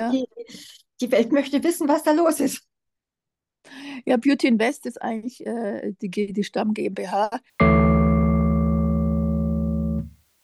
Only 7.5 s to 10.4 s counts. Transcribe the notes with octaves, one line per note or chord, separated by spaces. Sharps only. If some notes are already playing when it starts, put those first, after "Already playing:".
D2 E3 A3 C#5 D6 C7